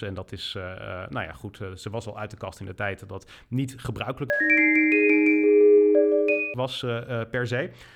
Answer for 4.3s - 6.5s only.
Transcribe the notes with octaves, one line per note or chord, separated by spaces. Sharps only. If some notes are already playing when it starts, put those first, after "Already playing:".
Already playing: D5 G#6
D#4 A#6
D7
D#4 C7
D#4 D7
G#4 D#7
D#4 D7
D#4 D7
G#4
G#4
D#4
D5
D5
D5 D#7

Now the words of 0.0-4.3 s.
En dat is, nou ja, goed, ze was al uit de kast in de tijd dat niet gebruikelijk